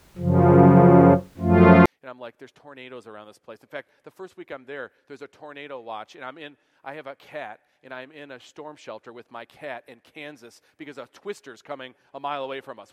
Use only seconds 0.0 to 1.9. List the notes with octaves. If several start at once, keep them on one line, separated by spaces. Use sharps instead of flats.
F#2 C#3 F3
F#2 F3 A3 F4